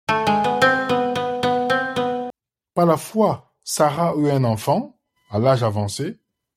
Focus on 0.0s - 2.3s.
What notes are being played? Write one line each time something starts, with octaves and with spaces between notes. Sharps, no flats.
A3
G#3
B3
C4
B3
B3
B3
C4
B3